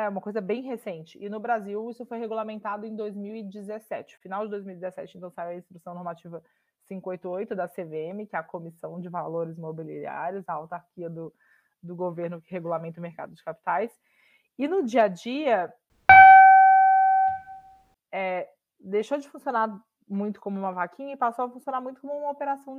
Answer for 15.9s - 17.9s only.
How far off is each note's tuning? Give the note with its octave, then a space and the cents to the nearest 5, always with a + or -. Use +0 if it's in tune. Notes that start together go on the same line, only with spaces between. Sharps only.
G5 -40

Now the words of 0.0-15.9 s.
É uma coisa bem recente. E no Brasil isso foi regulamentado em 2017. Final de 2017, então saiu a instrução normativa 588 da CVM, que é a Comissão de Valores Mobiliários, a autarquia do, do governo que regulamenta o mercado de capitais. E no dia a dia,